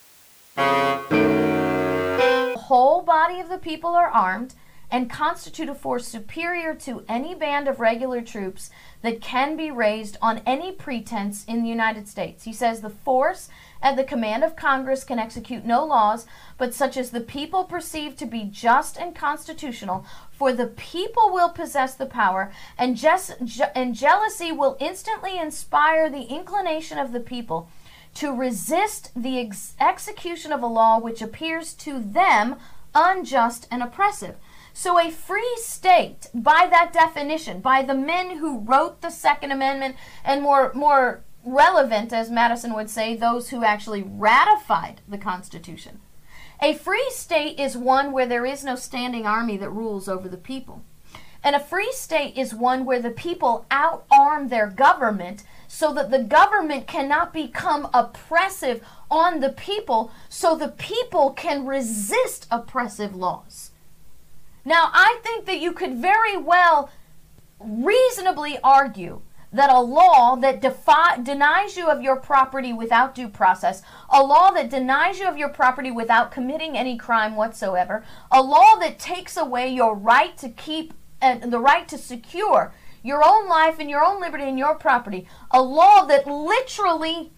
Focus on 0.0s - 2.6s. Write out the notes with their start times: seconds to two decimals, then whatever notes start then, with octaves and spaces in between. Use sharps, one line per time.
0.58 F2 C#3
1.11 F#2 D#3 A3 D7
2.18 C4 B4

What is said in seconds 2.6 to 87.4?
whole body of the people are armed and constitute a force superior to any band of regular troops that can be raised on any pretense in the United States. He says the force at the command of Congress can execute no laws but such as the people perceive to be just and constitutional, for the people will possess the power, and, je- and jealousy will instantly inspire the inclination of the people to resist the ex- execution of a law which appears to them unjust and oppressive. So, a free state, by that definition, by the men who wrote the Second Amendment, and more, more relevant, as Madison would say, those who actually ratified the Constitution, a free state is one where there is no standing army that rules over the people. And a free state is one where the people outarm their government so that the government cannot become oppressive on the people so the people can resist oppressive laws. Now, I think that you could very well reasonably argue that a law that defi- denies you of your property without due process, a law that denies you of your property without committing any crime whatsoever, a law that takes away your right to keep and the right to secure your own life and your own liberty and your property, a law that literally